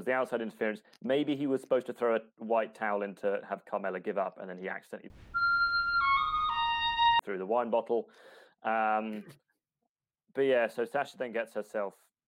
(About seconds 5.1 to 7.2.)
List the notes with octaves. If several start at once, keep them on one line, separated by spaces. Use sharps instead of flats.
F6
C#6
D#6
D#6
A#5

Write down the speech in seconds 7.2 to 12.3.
threw the wine bottle. Um, but yeah, so Sasha then gets herself